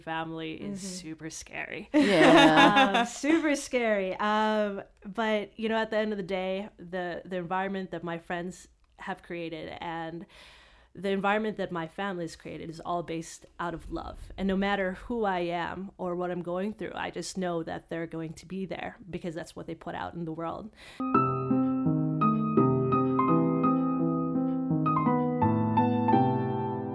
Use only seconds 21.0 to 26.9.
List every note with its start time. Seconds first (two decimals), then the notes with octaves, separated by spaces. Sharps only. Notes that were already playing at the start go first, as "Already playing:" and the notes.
Already playing: C4 D#6
21.14 C3 E6
21.50 C4
21.86 D#3
22.21 A3 D#6
22.57 C3 D#6
22.92 C4 D#6
23.19 C6
23.28 E3 D#6
23.63 C4 D#6
23.99 E3
24.35 C4
24.70 D#3
24.86 D#6
24.96 C6
25.06 B3 B5
25.42 A2 A5
25.77 B3 A5
26.08 A5
26.13 C3 G5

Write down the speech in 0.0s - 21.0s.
family is super scary. Yeah. um, super scary. Um, but you know, at the end of the day, the the environment that my friends have created and the environment that my family has created is all based out of love. And no matter who I am or what I'm going through, I just know that they're going to be there because that's what they put out in the world.